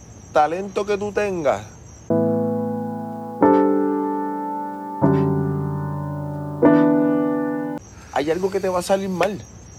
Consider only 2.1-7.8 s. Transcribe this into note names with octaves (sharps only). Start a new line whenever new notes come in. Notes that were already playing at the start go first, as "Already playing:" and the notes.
Already playing: A2 E3 B3
G3 D4 A4 C5
F#2 D3 G3 D4
E3 B3 D4